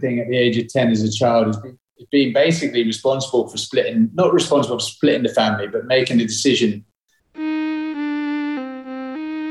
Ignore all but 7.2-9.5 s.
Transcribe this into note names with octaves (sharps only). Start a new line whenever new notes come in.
D#4
D4
C4
C4
D#4